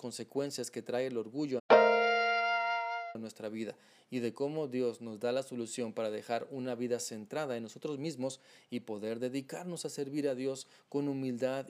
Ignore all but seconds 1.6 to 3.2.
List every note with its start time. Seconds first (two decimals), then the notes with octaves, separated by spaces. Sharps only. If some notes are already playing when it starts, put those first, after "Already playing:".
1.70 A3 A#4 C5 D#5 F5